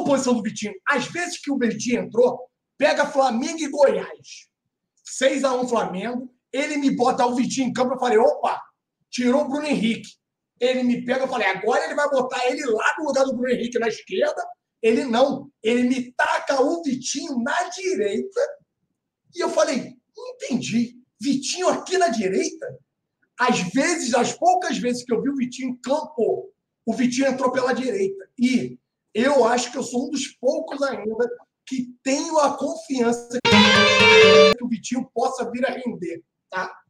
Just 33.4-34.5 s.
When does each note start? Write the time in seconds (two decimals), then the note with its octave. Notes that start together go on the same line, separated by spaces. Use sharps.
33.46 A#4
33.52 G#3 B4
33.65 C5
33.75 G#3 D5
33.87 C5
34.00 A3 A#4
34.11 C5
34.23 G3 D5
34.35 D5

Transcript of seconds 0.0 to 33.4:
a posição do Vitinho. Às vezes que o Vitinho entrou, pega Flamengo e Goiás. 6 a 1 Flamengo, ele me bota o Vitinho em campo, eu falei, opa, tirou o Bruno Henrique ele me pega, eu falei, agora ele vai botar ele lá no lugar do Bruno Henrique na esquerda. Ele não, ele me taca o Vitinho na direita. E eu falei, entendi. Vitinho aqui na direita? Às vezes, as poucas vezes que eu vi o Vitinho em campo, o Vitinho entrou pela direita. E eu acho que eu sou um dos poucos ainda que tenho a confiança